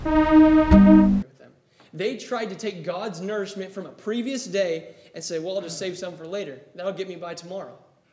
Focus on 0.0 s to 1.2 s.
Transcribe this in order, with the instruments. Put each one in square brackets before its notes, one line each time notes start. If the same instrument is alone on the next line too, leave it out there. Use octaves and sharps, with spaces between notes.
[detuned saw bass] D#4
[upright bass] G3 B3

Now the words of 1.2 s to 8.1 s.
with them. They tried to take God's nourishment from a previous day and say, Well, I'll just save some for later. That'll get me by tomorrow.